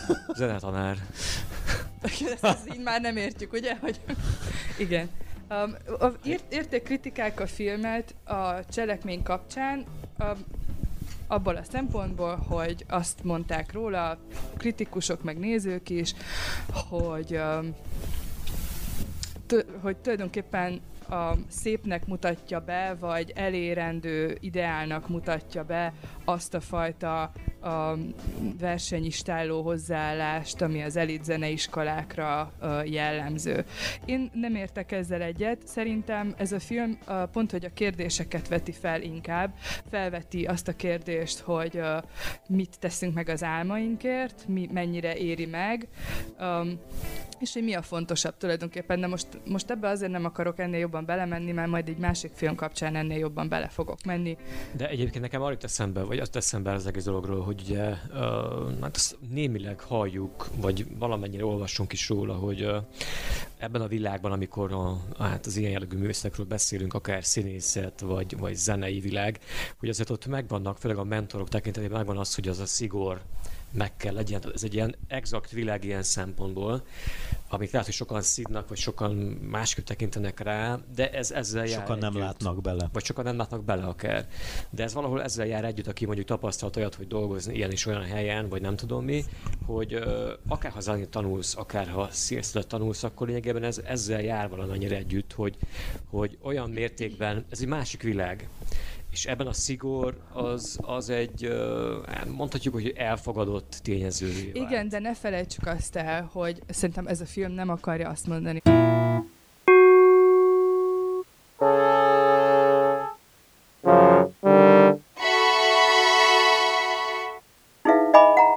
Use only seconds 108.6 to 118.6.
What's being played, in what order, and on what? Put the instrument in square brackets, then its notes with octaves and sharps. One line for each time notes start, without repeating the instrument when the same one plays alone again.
[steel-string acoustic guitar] A#2 E4
[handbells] F#4
[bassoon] C#3 [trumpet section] G#4 A4
[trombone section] F#2 C#3 F3
D3 D#3 G3
[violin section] F#4 A4 E5 B5 C#6
[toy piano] D#4 E4 G#4 B4 E5 F5
D#5 E5 G#5 B5 D6
F#5 A#5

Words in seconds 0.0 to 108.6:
zenetanár? ezt, ezt így már nem értjük, ugye? Hogy... Igen. Um, ért, érték kritikák a filmet a cselekmény kapcsán. Um, abból a szempontból, hogy azt mondták róla kritikusok meg nézők is, hogy hogy tulajdonképpen a szépnek mutatja be, vagy elérendő ideálnak mutatja be azt a fajta a versenyistáló hozzáállást, ami az elit zeneiskolákra jellemző. Én nem értek ezzel egyet, szerintem ez a film pont, hogy a kérdéseket veti fel inkább, felveti azt a kérdést, hogy mit teszünk meg az álmainkért, mi mennyire éri meg, és hogy mi a fontosabb tulajdonképpen, de most, most ebbe azért nem akarok ennél jobban belemenni, mert majd egy másik film kapcsán ennél jobban bele fogok menni. De egyébként nekem arra eszembe, vagy azt eszembe az egész dologról, hogy ugye uh, hát azt némileg halljuk, vagy valamennyire olvassunk is róla, hogy ebben a világban, amikor a, hát az ilyen jellegű művészekről beszélünk, akár színészet, vagy, vagy zenei világ, hogy azért ott megvannak, főleg a mentorok tekintetében megvan az, hogy az a szigor, meg kell legyen. Ez egy ilyen exakt világ ilyen szempontból, amit lehet, hogy sokan szídnak, vagy sokan másképp tekintenek rá, de ez ezzel jár Sokan nem együtt. látnak bele. Vagy sokan nem látnak bele akár. De ez valahol ezzel jár együtt, aki mondjuk tapasztalt olyat, hogy dolgozni ilyen és olyan helyen, vagy nem tudom mi, hogy uh, akár ha zenét tanulsz, akár ha tanulsz, akkor lényegében ez, ezzel jár valamennyire együtt, hogy, hogy olyan mértékben, ez egy másik világ és ebben a szigor az, az egy, mondhatjuk, hogy elfogadott tényező. Igen, de ne felejtsük azt el, hogy szerintem ez a film nem akarja azt mondani,